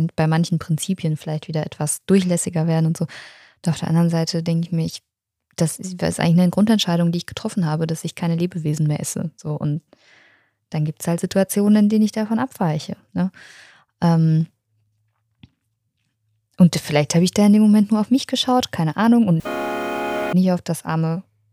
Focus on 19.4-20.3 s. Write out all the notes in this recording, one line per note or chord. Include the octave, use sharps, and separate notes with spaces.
B2 G#3 C#4 F4 D#5